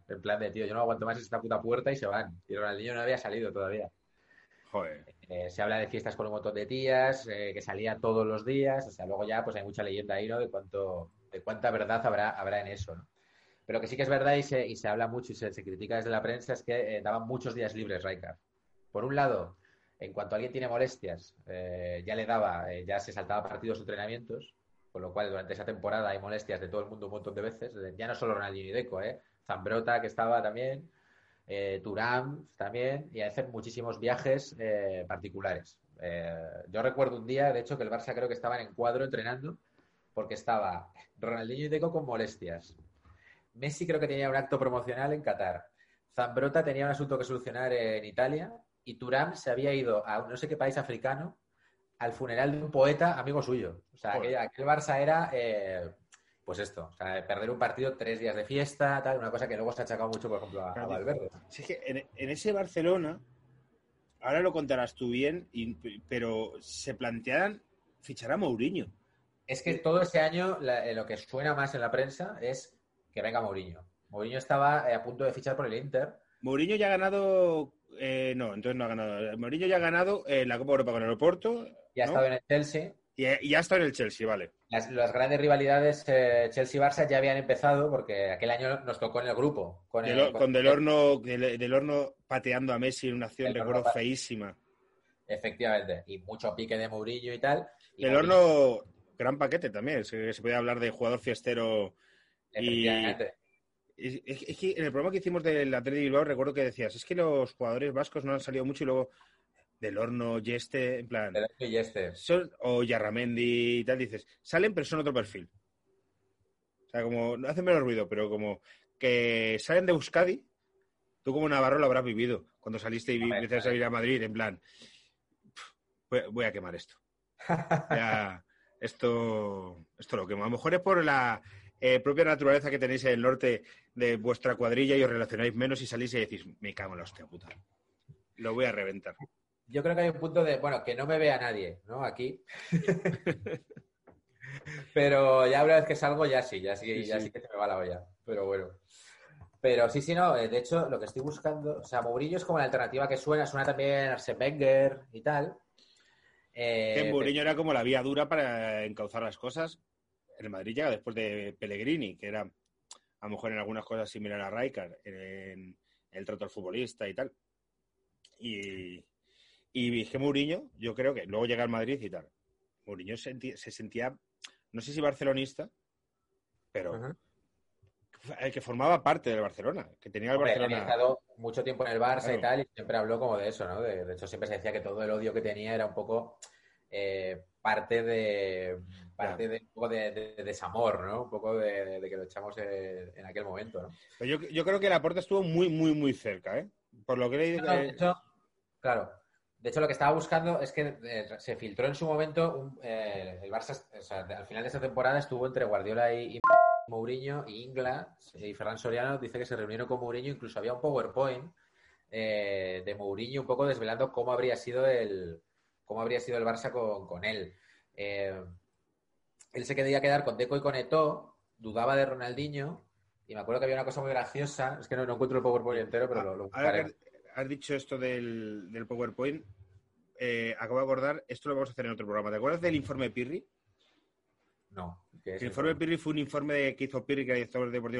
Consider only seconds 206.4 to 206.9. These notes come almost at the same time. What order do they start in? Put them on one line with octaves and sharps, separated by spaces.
C6 F6 E5 F5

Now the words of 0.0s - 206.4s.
En plan de, tío, yo no aguanto más esta puta puerta y se van. Y Ronaldinho no había salido todavía. Joder. Eh, se habla de fiestas con un montón de tías, eh, que salía todos los días. O sea, luego ya pues hay mucha leyenda ahí, ¿no? De cuánto, cuánta verdad habrá, habrá en eso, ¿no? Pero que sí que es verdad y se, y se habla mucho y se, se critica desde la prensa es que eh, daban muchos días libres Rijkaard. Por un lado, en cuanto alguien tiene molestias, eh, ya le daba, eh, ya se saltaba partidos o entrenamientos, con lo cual durante esa temporada hay molestias de todo el mundo un montón de veces, ya no solo Ronaldinho y Deco, eh, Zambrota que estaba también, eh, Turán también, y hacen muchísimos viajes eh, particulares. Eh, yo recuerdo un día, de hecho, que el Barça creo que estaban en cuadro entrenando, porque estaba Ronaldinho y Deco con molestias. Messi creo que tenía un acto promocional en Qatar. Zambrota tenía un asunto que solucionar en Italia y Turam se había ido a no sé qué país africano al funeral de un poeta amigo suyo. O sea, aquel, aquel Barça era, eh, pues esto, o sea, perder un partido tres días de fiesta, tal, una cosa que luego se ha achacado mucho, por ejemplo, a, a Valverde. Si es que en, en ese Barcelona, ahora lo contarás tú bien, y- pero se plantean fichar a Mourinho. Es que todo ese año la- eh, lo que suena más en la prensa es que venga Mourinho. Mourinho estaba eh, a punto de fichar por el Inter. Mourinho ya ha ganado. eh, no, entonces no ha ganado. Mourinho ya ha ganado eh, la Copa Europa con el Oporto. Ya ha ¿no? estado en el Chelsea. Y, y ya está en el Chelsea, vale. Las, las grandes rivalidades eh, Chelsea-Barça ya habían empezado porque aquel año nos tocó en el grupo. Con, el, Del, con Del Horno, del, del Horno pateando a Messi en una acción, recuerdo, feísima. Efectivamente. Y mucho pique de Mourinho y tal. Y Del Horno, gran paquete también. Se, se puede hablar de jugador fiestero. Y, es, que en el programa que hicimos del Atleti Bilbao recuerdo que decías, es que los jugadores vascos no han salido mucho y luego Del Horno, Yeste, en plan... Del Horno y este. son- o Yarramendi y tal, dices, salen pero son otro perfil. O sea, como, no hacen menos ruido, pero como que salen de Euskadi, tú como Navarro lo habrás vivido cuando saliste y empezaste a ir a Madrid, en plan, "Pf, voy, voy a quemar esto. Ya, esto, esto lo quemo. A lo mejor es por la eh, propia naturaleza que tenéis en el norte de vuestra cuadrilla y os relacionáis menos y salís y decís, me cago en la hostia puta. Lo voy a reventar. Yo creo que hay un punto de, bueno, que no me vea nadie, ¿no? Aquí. Pero ya una vez que salgo, ya sí, ya sí, Sí, ya sí. sí que se me va la olla. Pero bueno. Pero sí, sí, no. eh, De hecho, lo que estoy buscando, o sea, Mourinho es como la alternativa que suena, suena también Arsene Wenger y tal. Eh, que Mourinho era como la vía dura para encauzar las cosas. El Madrid llega después de Pellegrini, que era a lo mejor en algunas cosas similar a Rijkaard, en el trato al futbolista y tal. Y, y dije Mourinho, yo creo que luego llega al Madrid y tal. Mourinho se sentía, no sé si barcelonista, pero. El que formaba parte del Barcelona, que tenía el Hombre, él había Barcelona. estado mucho tiempo en el Barça Claro. y tal, y siempre habló como de eso, ¿no? De, de hecho, siempre se decía que todo el odio que tenía era un poco eh, parte de parte de un poco de, de- de desamor, ¿no? Un poco de, que lo echamos en, en aquel momento, ¿no? Pero yo, yo creo que la puerta estuvo muy, muy, muy cerca, ¿eh? Por lo que he leído. No, no, de hecho, claro. De hecho, lo que estaba buscando es que eh, se filtró en su momento un- eh, el Barça, o sea, al final de esta temporada estuvo entre Guardiola y, y